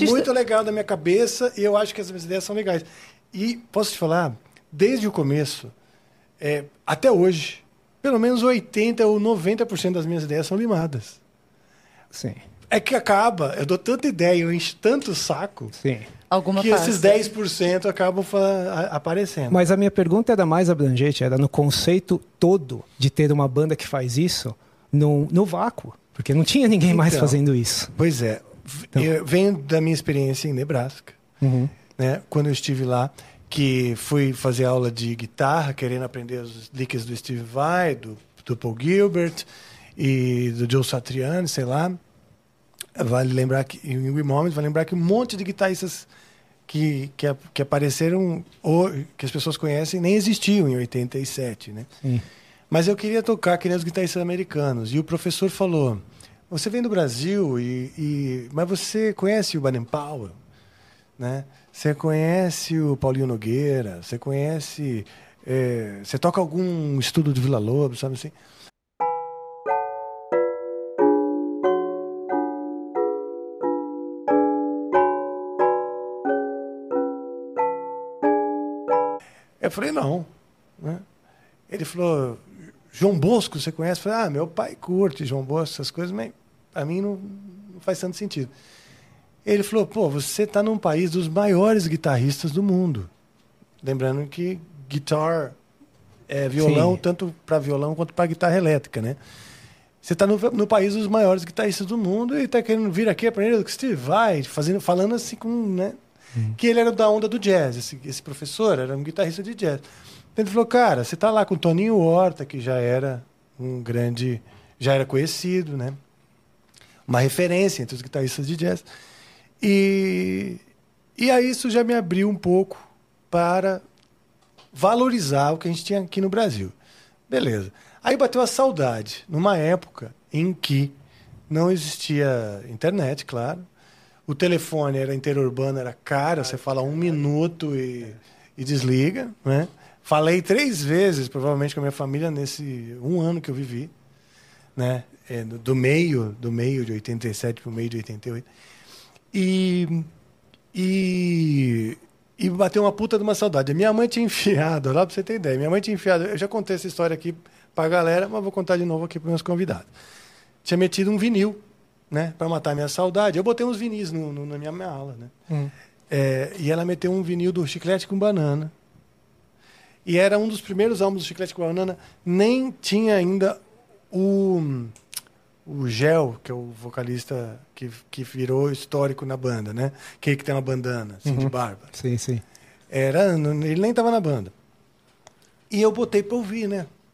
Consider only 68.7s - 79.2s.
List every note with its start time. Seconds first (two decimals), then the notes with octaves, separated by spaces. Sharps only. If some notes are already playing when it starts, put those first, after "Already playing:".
69.00 B4 F5 G#5 B5
69.66 A4 C#5 F#5 A5
70.32 F4 B4 D5 F5
70.98 D4 F4 G#4 C#5
71.63 F#4 C#5 F#5 C#6
72.29 D4 F4 A4 C#5 F#5
72.95 F4 G#4 B4 F#5
73.61 D4 F4 B4
74.28 D4 G#4 B4 D5 G#5
74.93 F#4 C#5 G#5 B5
75.59 F#4 B4 D5 G#5 B5
76.25 C#4 G#4 C#5
76.91 C#4 F4 B4
77.56 B4 F5 A5 C#6
78.23 D4 G#4 D5 G#5
78.88 B4 D5 G#5 B5